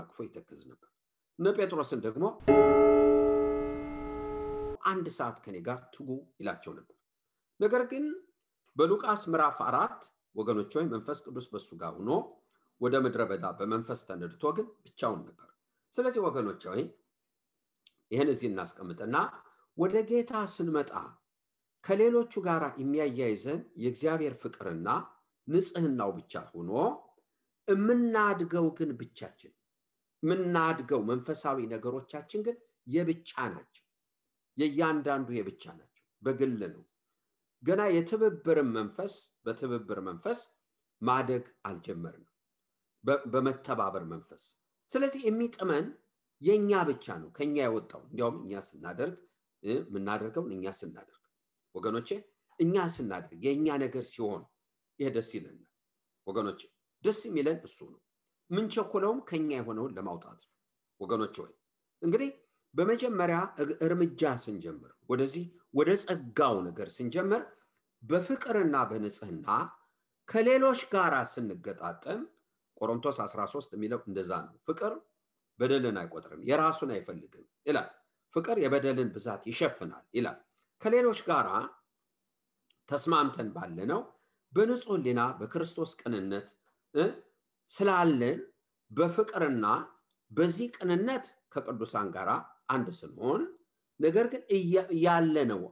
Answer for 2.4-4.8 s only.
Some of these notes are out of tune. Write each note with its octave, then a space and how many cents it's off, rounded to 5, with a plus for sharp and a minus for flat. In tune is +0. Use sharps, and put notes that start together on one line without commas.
D4 +0 G#4 +30 E5 +0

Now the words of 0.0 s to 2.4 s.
አቅፎ ይተክዝ ነበር እነ ጴጥሮስን ደግሞ